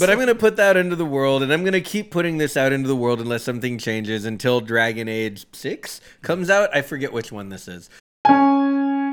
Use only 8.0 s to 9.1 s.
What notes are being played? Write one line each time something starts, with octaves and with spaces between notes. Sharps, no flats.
C#4 G#5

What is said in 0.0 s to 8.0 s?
But I'm going to put that into the world, and I'm going to keep putting this out into the world unless something changes until Dragon Age 6 comes out. I forget which one this is.